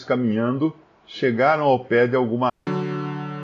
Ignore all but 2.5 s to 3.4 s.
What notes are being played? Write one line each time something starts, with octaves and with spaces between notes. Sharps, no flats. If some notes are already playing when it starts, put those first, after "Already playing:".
D3 F#3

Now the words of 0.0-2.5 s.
caminhando, chegaram ao pé de alguma